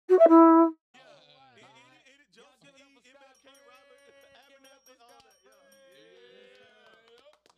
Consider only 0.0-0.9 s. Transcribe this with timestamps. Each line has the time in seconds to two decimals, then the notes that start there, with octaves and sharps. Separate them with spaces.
0.09 F#4
0.18 E5
0.28 E4